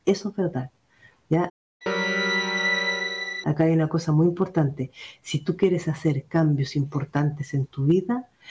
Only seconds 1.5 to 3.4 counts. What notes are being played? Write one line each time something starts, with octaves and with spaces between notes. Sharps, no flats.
F#3 G3 A#4 B6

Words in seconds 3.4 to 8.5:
Acá hay una cosa muy importante. Si tú quieres hacer cambios importantes en tu vida,